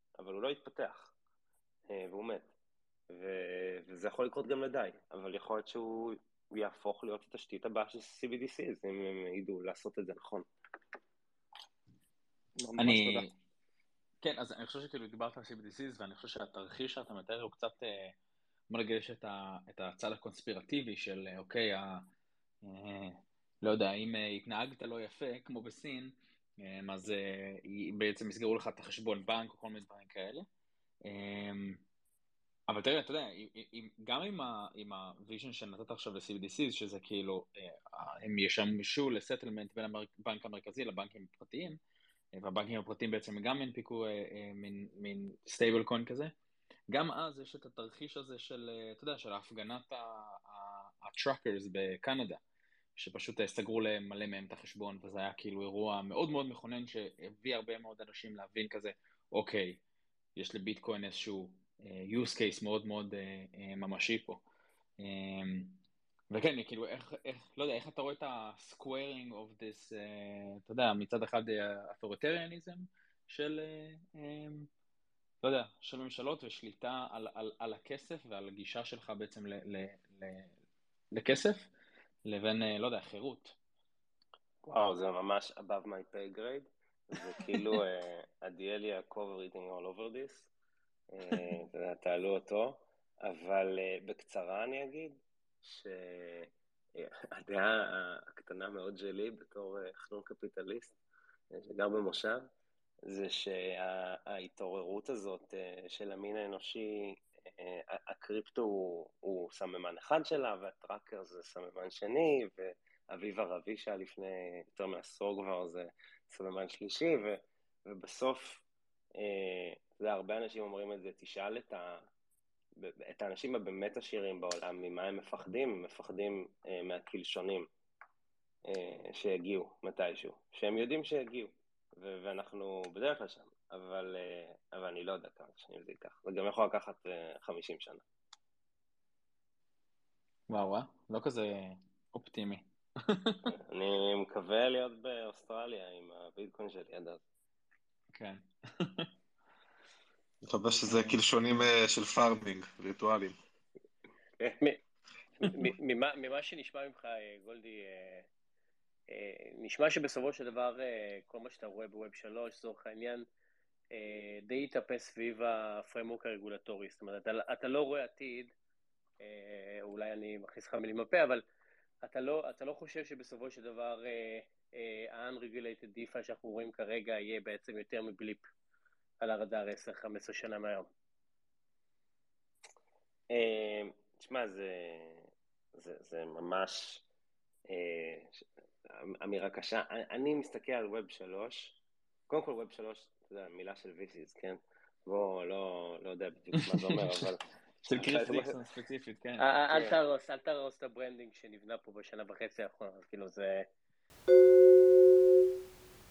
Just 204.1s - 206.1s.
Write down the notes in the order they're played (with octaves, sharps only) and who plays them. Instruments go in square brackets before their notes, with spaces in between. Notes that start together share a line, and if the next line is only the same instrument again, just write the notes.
[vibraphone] F#4 C5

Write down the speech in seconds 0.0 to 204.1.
אבל הוא לא התפתח, אה, והוא מת. ו- וזה יכול לקרות גם ל-DAI, אבל יכול להיות שהוא יהפוך להיות התשתית הבאה של CBDC, אז אם הם ידעו לעשות את זה נכון. אני... כן, אז אני חושב שכאילו דיברת על CBDCs, ואני חושב שהתרחיש שאתה מתאר הוא קצת, אה, בוא נגיד, יש את הצד הקונספירטיבי של, אוקיי, לא יודע, אם אה, התנהגת לא יפה, כמו בסין, אה, אז אה, בעצם יסגרו לך את החשבון בנק או כל מיני דברים כאלה. אבל תראה, אתה יודע, גם עם ה-vision שנתת עכשיו ל-CBDC, שזה כאילו, הם ישמשו ל-settlement בין הבנק המרכזי לבנקים הפרטיים, והבנקים הפרטיים בעצם גם ינפיקו מין stablecoin כזה, גם אז יש את התרחיש הזה של, אתה יודע, של ההפגנת ה-truckers בקנדה. שפשוט סגרו למלא מהם את החשבון, וזה היה כאילו אירוע מאוד מאוד מכונן שהביא הרבה מאוד אנשים להבין כזה, אוקיי, יש לביטקוין איזשהו uh, use case מאוד מאוד uh, uh, ממשי פה. Um, וכן, כאילו, איך, איך, לא יודע, איך אתה רואה את ה-squaring of this, uh, אתה יודע, מצד אחד authoritarianism של, uh, um, לא יודע, של ממשלות ושליטה על, על, על הכסף ועל הגישה שלך בעצם ל, ל, ל, לכסף, לבין, אה, לא יודע, חירות. וואו, זה ממש above my pay grade. זה כאילו עדיאל יעקב reading all over this. אה, תעלו אותו. אבל אה, בקצרה אני אגיד שהדעה הקטנה מאוד שלי בתור חנון קפיטליסט, שגר במושב, זה שההתעוררות הזאת של המין האנושי הקריפטו הוא, הוא סממן אחד שלה, והטראקר זה סממן שני, ואביב ערבי שהיה לפני יותר מעשור כבר זה סממן שלישי, ו, ובסוף, אה, אתה יודע, הרבה אנשים אומרים את זה, תשאל את, ה, את האנשים הבאמת עשירים בעולם, ממה הם מפחדים? הם מפחדים אה, מהקלשונים. אה, שיגיעו מתישהו, שהם יודעים שיגיעו, ואנחנו בדרך כלל שם, אבל, אה, אבל אני לא יודע כמה שנים זה ייקח, זה גם יכול לקחת 50 אה, שנה. וואו, וואו, לא כזה אופטימי. אני מקווה להיות באוסטרליה עם הביטקוין שלי עד אז. כן. מקווה שזה קלשונים של פארמינג, וירטואליים. ממה שנשמע ממך, גולדי, אה, נשמע שבסופו של דבר אה, כל מה שאתה רואה בווב 3, לצורך העניין, אה, די יתאפס סביב הפרמורק הרגולטורי. זאת אומרת, אתה, אתה לא רואה עתיד, אולי אני מכניס לך מילים בפה, אבל אתה לא, אתה לא חושב שבסופו של דבר ה-unregulated DeFi שאנחנו רואים כרגע יהיה בעצם יותר מבליפ על הרדאר 10-15 שנה מהיום? תשמע, זה, זה, זה ממש אמירה קשה. אני מסתכל על ווב שלוש, קודם כל ווב שלוש, אתה יודע, מילה של VCs, כן? בוא, לא, לא יודע בדיוק מה זה אומר, אבל... של קריס דיקסון ספציפית, כן. אל תהרוס, אל תהרוס את ה branding שנבנה פה בשנה וחצי האחרונה, אז כאילו זה...